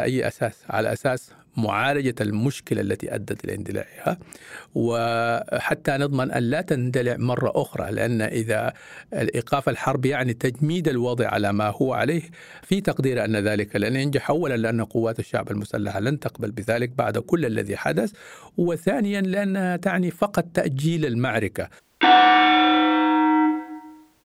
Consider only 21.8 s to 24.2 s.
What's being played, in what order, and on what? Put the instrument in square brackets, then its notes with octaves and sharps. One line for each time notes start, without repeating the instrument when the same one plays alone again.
[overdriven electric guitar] D#4 F#5